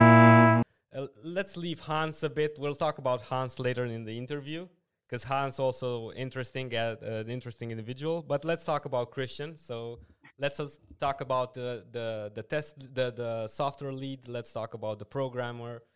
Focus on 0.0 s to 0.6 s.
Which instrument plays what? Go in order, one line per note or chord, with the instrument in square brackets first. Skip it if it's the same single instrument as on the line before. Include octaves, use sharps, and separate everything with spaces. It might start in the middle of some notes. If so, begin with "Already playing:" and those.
Already playing: [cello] A#2 [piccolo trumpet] E4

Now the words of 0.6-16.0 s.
uh, let's leave Hans a bit. We'll talk about Hans later in the interview because Hans also interesting, uh, an interesting individual. But let's talk about Christian. So, let's talk about the the the test, the the software lead. Let's talk about the programmer.